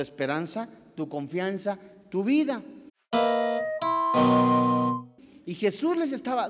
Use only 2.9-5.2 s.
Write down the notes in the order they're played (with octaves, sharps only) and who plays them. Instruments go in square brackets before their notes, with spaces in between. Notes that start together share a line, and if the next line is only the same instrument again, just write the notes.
[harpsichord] A#3 B4 E5 [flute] D#5
[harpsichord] E4 [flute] C6
[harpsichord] B2 D#3 F#3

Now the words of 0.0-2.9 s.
esperanza, tu confianza, tu vida.